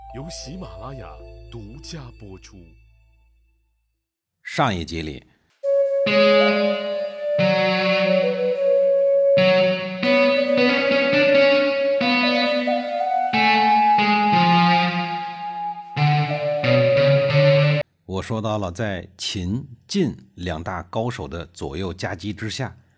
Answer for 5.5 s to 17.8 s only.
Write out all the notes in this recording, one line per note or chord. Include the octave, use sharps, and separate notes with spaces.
C#5
C#5
G#3 C#5
F5
D5
F#3
C#5
B4
B4
C#5
F#3
B3 C#5
D5
C#5
B3 B4
C#4 C#5 D5
C#4
D4
C#4
B3 F5
D5
D5
F#5
F5
F#5
A3 G#5
G#3
F3
D3 F#5
D5
B2 C#5
C#3
D3 C#5
D5